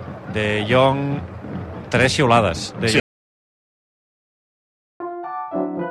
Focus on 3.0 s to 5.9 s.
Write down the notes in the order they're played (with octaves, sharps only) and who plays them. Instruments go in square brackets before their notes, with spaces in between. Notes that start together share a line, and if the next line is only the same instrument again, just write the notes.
[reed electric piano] F4
F#5 A5 D6
F#3 C4 D4 E4 E5
F3 B4 F#6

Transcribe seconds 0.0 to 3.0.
De Jong, tres xiulades. De Sí.